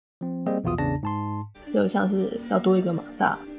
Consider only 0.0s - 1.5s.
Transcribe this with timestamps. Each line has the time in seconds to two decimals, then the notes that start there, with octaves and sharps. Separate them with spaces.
0.21 F3 C4
0.46 G3 A#3 C4 G#4 D#5
0.64 A#1 E2 B2 F4 D#6
0.78 A1 E2 C#3 D4 A5 A#6
1.03 G#2 A5 C6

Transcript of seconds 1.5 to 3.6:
就像是要多一个马大。